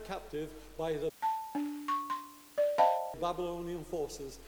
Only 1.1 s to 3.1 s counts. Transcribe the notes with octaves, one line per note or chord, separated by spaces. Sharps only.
A5
D4
C#6
C6
D5
C5 D#5 F5 G5 A5 B5